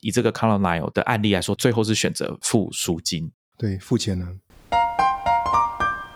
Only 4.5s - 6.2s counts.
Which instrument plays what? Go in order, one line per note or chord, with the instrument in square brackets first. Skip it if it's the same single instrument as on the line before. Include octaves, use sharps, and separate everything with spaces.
[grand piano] F5 A#5
G5 C6
F5 A#5
C6
A#5 D6
D6 G6